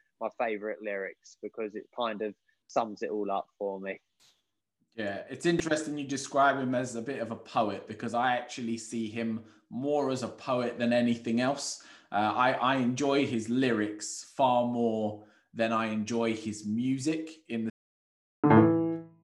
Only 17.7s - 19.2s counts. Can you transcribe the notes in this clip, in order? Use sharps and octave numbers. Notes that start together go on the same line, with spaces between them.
D3
A2
E3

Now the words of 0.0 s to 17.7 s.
my favourite lyrics because it kind of sums it all up for me. Yeah, it's interesting you describe him as a bit of a poet because I actually see him more as a poet than anything else. Uh, I, I enjoy his lyrics far more than I enjoy his music in the